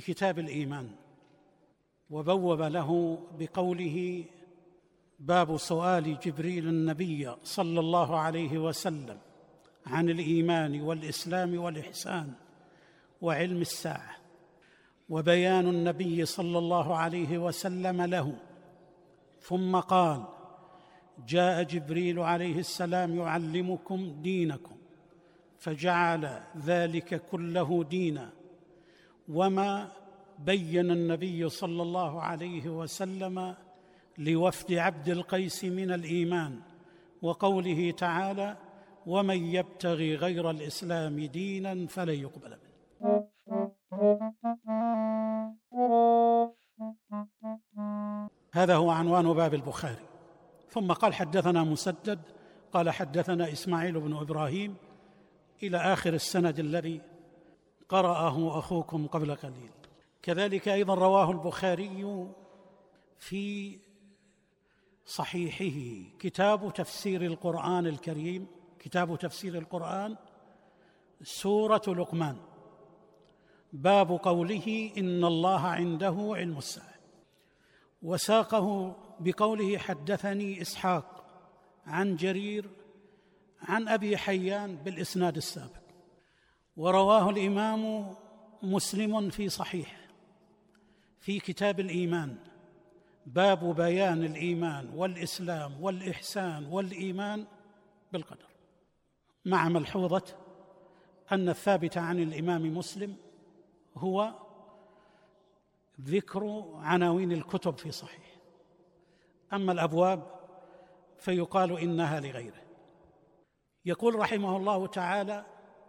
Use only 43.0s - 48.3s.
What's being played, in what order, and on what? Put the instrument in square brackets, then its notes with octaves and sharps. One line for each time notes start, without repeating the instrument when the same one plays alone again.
[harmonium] G#3 [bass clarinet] A#3
[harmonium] G3 [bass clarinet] A3
[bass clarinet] F#3
[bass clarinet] G3 [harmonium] G#3
[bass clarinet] A3
A#3
A3
A#3
A3
[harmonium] B3
A#3
[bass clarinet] A3
G#3
A3
G#3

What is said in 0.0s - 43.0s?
كتاب الإيمان وبوب له بقوله باب سؤال جبريل النبي صلى الله عليه وسلم عن الإيمان والإسلام والإحسان وعلم الساعة وبيان النبي صلى الله عليه وسلم له. ثم قال جاء جبريل عليه السلام يعلمكم دينكم فجعل ذلك كله دينا. وما بين النبي صلى الله عليه وسلم لوفد عبد القيس من الإيمان وقوله تعالى ومن يبتغي غير الإسلام دينا فلن يقبل منه.